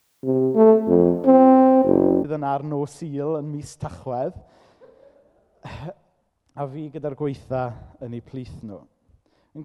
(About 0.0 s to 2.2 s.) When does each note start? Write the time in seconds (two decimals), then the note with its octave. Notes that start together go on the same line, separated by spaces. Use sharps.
0.24 C3
0.55 A3
0.88 F2
1.25 C4
1.85 F#1